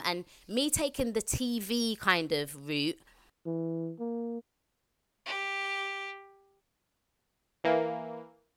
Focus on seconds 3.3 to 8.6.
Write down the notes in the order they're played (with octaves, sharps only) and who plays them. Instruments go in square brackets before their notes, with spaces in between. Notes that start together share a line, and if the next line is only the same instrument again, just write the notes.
[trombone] E3
A#3
[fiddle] G4
[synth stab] E3 A#3